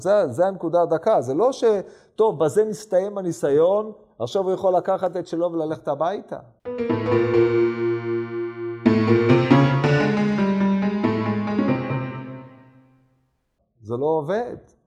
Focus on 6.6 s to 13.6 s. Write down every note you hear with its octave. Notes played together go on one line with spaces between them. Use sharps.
B3
A#3
A2 A3
B3
A#2 A#3
A#2 A#3
A2 A3
A#2 A#3
C3 C4
C#3 C#4
D3 D4
G#3
G#3
G3
G3
G#3
A2 A3
G#3
G#3
C#4
C3 C4
C3 C4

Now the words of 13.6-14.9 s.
זה לא עובד.